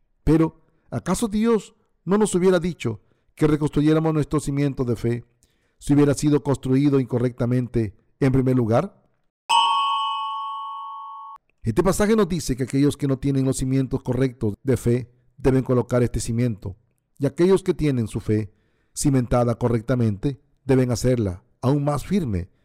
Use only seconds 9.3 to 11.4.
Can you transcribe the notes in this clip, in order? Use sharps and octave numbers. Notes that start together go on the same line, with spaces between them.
A5 A#5 C#6 F#7 G7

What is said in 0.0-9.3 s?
Pero, ¿acaso Dios no nos hubiera dicho que reconstruyéramos nuestro cimiento de fe si hubiera sido construido incorrectamente en primer lugar?